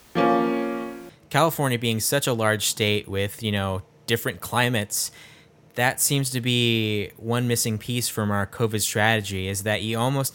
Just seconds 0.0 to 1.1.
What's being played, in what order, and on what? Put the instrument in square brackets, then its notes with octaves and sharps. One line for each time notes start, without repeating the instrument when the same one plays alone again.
[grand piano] F3 A#3 C#4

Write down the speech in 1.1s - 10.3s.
California being such a large state with, you know, different climates, that seems to be one missing piece from our COVID strategy is that you almost